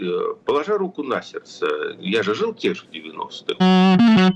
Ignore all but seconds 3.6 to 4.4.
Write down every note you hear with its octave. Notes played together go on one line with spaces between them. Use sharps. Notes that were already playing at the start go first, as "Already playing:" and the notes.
Already playing: F#3
A#3
A3
F#3